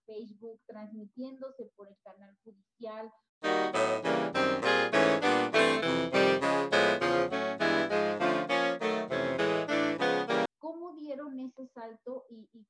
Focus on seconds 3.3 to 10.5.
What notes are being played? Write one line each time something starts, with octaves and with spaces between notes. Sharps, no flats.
D#3 G3 A#3 D#4 F#4
A2 F#3 B3 D#4
C#3 E3 G3 A#3 D4
F#2 D#3 G3 C4
A#2 G3 C4 F4 G#4
G#2 E3 A3 C#4
A#2 G3 B3 D4
G2 E3 A3 C4
F2 C3 E3
F2 C3 D#3 G3
C#3 F3 G#3
A2 F3 G#3 B3 E4
E2 C#3 F3
A2 F#3 A3 C#4
G2 E3 G#3 B3 E4
G#2 F3 G#3
D3 F3 A3 C#4 F4
F3 A#3 C#4
D#3 F#3 A3
F2 C3 E3 A3 C#4
A2 E3 G#3
A2 E3 A3 D4
C#3 F3 G#3 B3
C#3 E3 G3 A#3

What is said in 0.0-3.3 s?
Facebook, transmitiéndose por el canal judicial,